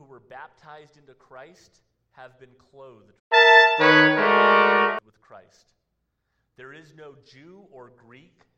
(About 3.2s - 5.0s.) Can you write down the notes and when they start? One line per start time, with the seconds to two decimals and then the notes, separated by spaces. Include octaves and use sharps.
3.32 A#4 E5 A5
3.80 D#3 B4 C#5
4.18 G#3 A3 F#4 A#4 D5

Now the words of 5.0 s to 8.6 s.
with Christ. There is no Jew or Greek,